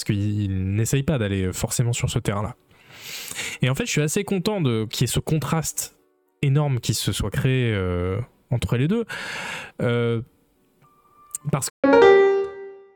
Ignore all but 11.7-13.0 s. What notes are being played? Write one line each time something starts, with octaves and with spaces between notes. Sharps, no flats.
C#4
A#4
G4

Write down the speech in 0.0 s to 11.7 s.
qu'ils n'essayent pas d'aller forcément sur ce terrain-là. Et en fait, je suis assez content qu'il y ait ce contraste énorme qui se soit créé euh, entre les deux. Euh, parce